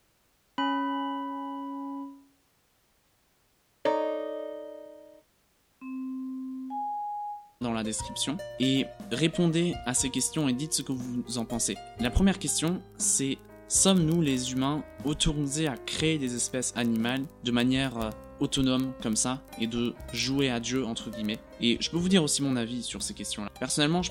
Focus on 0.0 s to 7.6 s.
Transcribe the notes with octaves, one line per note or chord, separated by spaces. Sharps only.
C#4 B5
D#4 A4 C#5 D5
C4
G#5